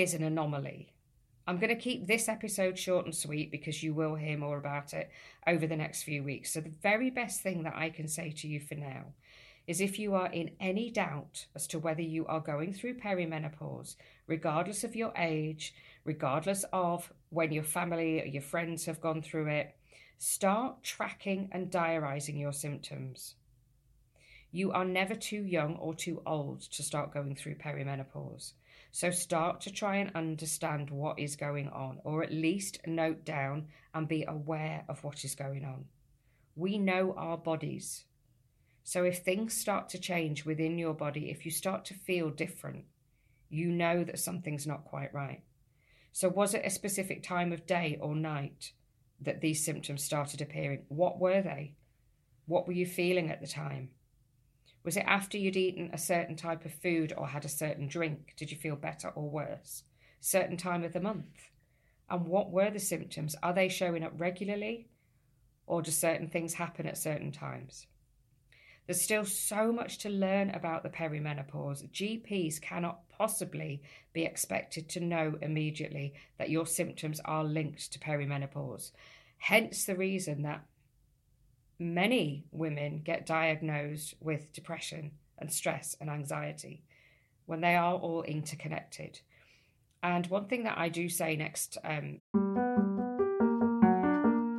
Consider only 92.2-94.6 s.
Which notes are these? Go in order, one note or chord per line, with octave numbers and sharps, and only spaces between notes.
G3
B3
G3
B3
G4
A#3
A#3
F#3
D4
A#3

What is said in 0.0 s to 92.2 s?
is an anomaly. I'm going to keep this episode short and sweet because you will hear more about it over the next few weeks. So, the very best thing that I can say to you for now is if you are in any doubt as to whether you are going through perimenopause, regardless of your age, regardless of when your family or your friends have gone through it, start tracking and diarising your symptoms. You are never too young or too old to start going through perimenopause. So start to try and understand what is going on, or at least note down and be aware of what is going on. We know our bodies. So if things start to change within your body, if you start to feel different, you know that something's not quite right. So was it a specific time of day or night that these symptoms started appearing? What were they? What were you feeling at the time? Was it after you'd eaten a certain type of food or had a certain drink? Did you feel better or worse? Certain time of the month? And what were the symptoms? Are they showing up regularly? Or do certain things happen at certain times? There's still so much to learn about the perimenopause. GPs cannot possibly be expected to know immediately that your symptoms are linked to perimenopause. Hence the reason that many women get diagnosed with depression and stress and anxiety when they are all interconnected. And one thing that I do say next um,